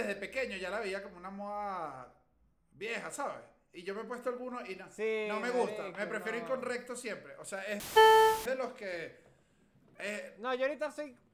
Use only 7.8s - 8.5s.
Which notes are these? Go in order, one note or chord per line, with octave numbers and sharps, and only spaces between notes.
A4